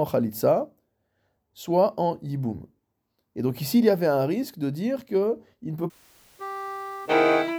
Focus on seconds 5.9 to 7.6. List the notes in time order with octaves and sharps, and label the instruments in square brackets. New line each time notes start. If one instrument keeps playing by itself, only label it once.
[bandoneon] G4
[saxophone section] C3 D#3 [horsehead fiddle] E4 [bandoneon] G#4 F#5 G5